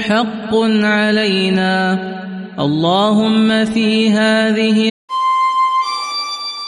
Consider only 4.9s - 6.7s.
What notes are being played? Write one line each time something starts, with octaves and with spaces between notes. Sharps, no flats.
C6
D6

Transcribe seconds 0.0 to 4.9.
حق علينا. اللهم في هذه